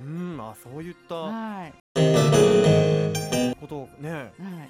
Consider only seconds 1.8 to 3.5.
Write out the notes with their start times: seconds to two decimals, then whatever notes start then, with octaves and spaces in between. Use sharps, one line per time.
1.96 C3 D#3
2.14 D2 A#2 D4 E5
2.33 A#1 A2 F#3 G#4 F#5
2.64 G#2 D#3
3.15 G5
3.32 B2 G5